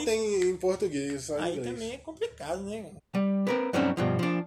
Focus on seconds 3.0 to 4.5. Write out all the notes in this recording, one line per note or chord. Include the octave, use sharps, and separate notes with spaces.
G3
C4 A#4 B4
G2 F#3 A3 C4 C#4 D#4
G2 B2 F3
F3 D4